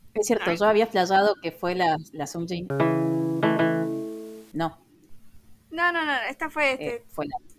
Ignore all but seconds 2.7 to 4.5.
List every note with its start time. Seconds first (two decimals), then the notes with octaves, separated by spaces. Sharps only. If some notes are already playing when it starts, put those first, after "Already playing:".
Already playing: C#3
2.80 E3
3.43 E3 A3
3.59 E3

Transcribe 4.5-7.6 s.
No. No, no, no, esta fue, este, eh, fue la.